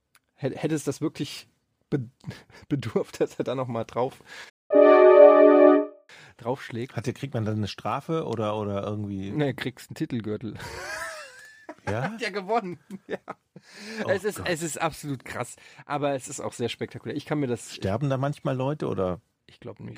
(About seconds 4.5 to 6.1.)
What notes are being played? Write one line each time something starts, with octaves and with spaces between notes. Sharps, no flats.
D4 F#4 G#4 D5 D#5